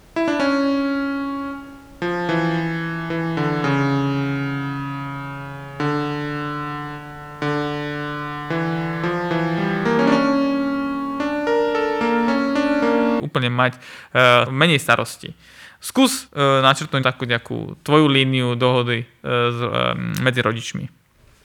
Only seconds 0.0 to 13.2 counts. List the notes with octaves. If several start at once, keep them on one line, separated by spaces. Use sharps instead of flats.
E4
D4
C#4
F3
E3
E3
D3
C#3
D3
D3
E3
F3
E3
G3
A#3
C#4
D4
C#4
D4
A#4
A4
A#3
C#4
D4
A#3